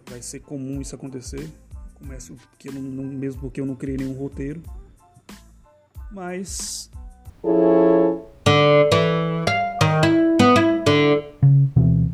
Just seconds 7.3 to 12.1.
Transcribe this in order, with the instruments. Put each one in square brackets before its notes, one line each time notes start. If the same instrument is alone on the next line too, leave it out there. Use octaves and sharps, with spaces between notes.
[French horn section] F3 C#4 E4 G#4 A4 C#5
[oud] D3
E3
F5
D#3
E4
B3
E4
D3
[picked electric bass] C#3
D2 B2 E3 C4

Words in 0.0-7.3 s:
Vai ser comum isso acontecer. Começo porque não, não, mesmo porque eu não criei nenhum roteiro. Mas